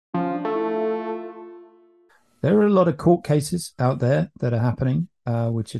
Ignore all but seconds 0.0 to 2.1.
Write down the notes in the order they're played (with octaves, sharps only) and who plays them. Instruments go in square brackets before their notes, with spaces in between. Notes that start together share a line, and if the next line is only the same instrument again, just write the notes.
[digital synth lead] F3 [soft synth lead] C#4
[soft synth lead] D4
[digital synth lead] A3
[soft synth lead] E4
F4